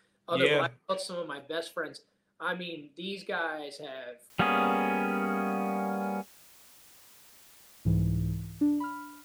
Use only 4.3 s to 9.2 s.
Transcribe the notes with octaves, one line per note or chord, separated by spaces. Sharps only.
G3 A#3 B3 C#4 G#4
C2 G#2 E3
D4
B5 F6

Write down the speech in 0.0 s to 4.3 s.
other Yeah. some of my best friends. I mean, these guys have.